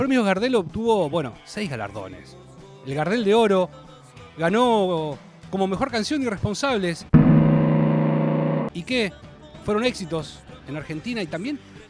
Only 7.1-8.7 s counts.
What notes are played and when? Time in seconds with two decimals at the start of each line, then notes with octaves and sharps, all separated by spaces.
7.14 D#3 A3 B3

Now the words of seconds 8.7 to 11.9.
y que fueron éxitos en Argentina y también